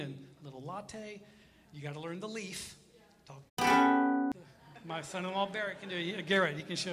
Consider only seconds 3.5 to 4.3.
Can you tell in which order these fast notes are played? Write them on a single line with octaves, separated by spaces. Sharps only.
B3 G4 A4 B4 C#4